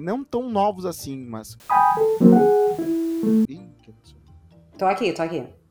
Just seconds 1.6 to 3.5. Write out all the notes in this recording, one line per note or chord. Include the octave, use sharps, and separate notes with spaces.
G5 G#5 B5 D#6
A4
F#3 A#3 C4 D#4 A#4
G#4 F#5
E4
A3